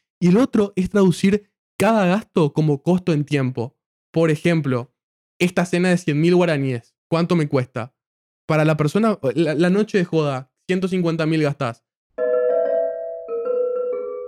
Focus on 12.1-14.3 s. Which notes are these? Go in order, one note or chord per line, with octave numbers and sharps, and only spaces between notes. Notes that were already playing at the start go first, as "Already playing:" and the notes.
B4 D#5
B4 D#5
C#5 E5
C#5 E5
A#4
B4
B4
B4
G#4